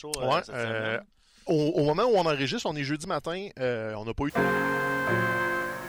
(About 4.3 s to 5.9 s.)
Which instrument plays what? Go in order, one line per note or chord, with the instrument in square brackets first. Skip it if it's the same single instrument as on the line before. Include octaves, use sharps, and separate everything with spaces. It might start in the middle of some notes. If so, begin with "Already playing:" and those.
[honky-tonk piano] D#2 C#3 F#3 A#3 [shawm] C5
[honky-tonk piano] A#1 A#2 F#3